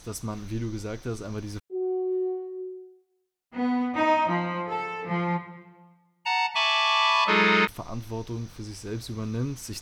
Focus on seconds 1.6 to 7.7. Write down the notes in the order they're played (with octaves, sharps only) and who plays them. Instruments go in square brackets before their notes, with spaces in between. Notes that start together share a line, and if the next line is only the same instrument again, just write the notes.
[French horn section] F#4
[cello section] B3
D#4
F3
A4
F3
[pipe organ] F#5 A5 A#5
E5 G#5 A5 B5 C#6 D6
F#3 G#3 D#4 F4 G#4 A4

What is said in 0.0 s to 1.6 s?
dass man, wie du gesagt hast, einfach diese